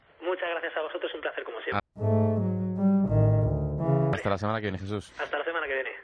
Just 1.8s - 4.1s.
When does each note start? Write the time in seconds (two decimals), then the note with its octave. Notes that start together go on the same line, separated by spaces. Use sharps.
1.98 G#2 A3
2.41 F#3
2.77 G3
3.08 A1 D#3
3.43 D2
3.79 C#3 E3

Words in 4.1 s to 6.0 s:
Hasta la semana que viene, Jesús. Hasta la semana que viene.